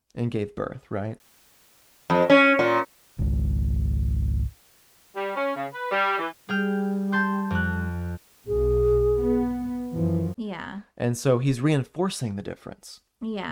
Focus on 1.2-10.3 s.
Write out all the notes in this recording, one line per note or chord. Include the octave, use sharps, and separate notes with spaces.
F2
C#4
A#2
G#1 C#2
G3
C#4
C#3
B4
G3
E3
G3 G#4 G5 F6
A5 C6 G6
F2 F#6
B1 G#4
B3
F#2 E3 F3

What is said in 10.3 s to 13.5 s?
Yeah. And so he's reinforcing the difference. Yeah.